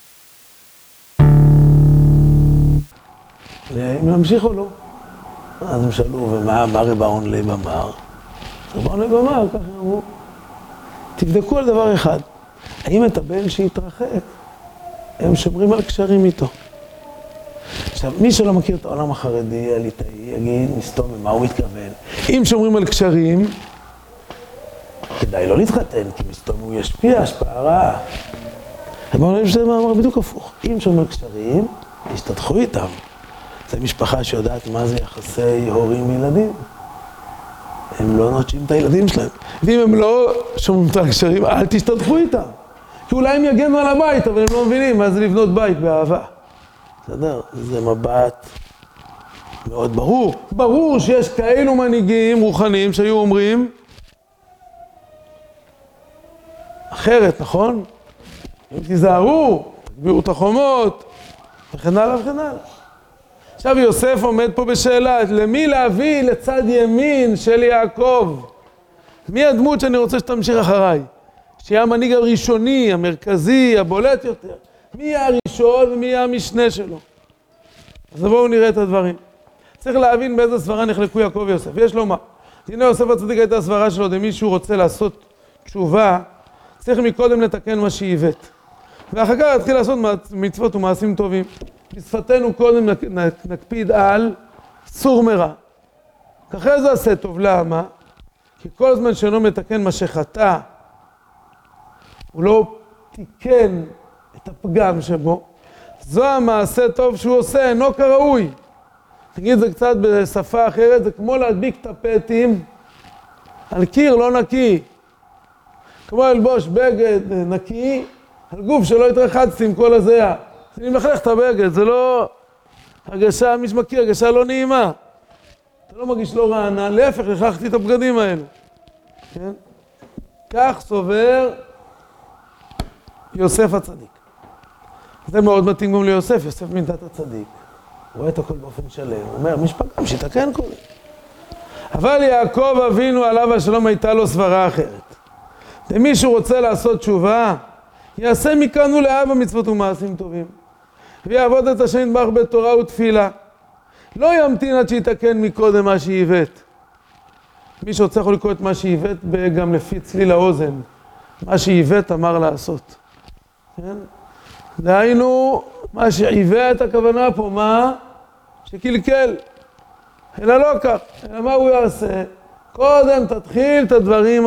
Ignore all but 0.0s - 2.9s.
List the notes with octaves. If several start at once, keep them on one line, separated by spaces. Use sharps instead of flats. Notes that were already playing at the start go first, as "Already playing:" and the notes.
D1 D3